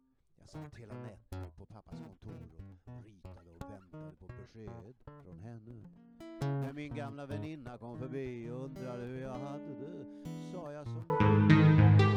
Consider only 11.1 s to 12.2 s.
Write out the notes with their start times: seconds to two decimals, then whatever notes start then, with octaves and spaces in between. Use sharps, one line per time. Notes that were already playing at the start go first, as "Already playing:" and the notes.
Already playing: D#3 A4 B4
11.20 G#2
11.50 D#3
11.78 G#2
11.99 G4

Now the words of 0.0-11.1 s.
Jag Jag satt hela nätter på pappas kontor besked från henne. När min gamla väninna kom förbi och undrade hur jag hade det sa jag som